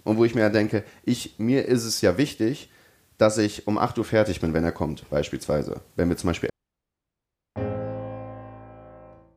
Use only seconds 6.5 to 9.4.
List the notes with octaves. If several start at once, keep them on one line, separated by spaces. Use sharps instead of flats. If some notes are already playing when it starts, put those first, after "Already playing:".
A1 G#3 C4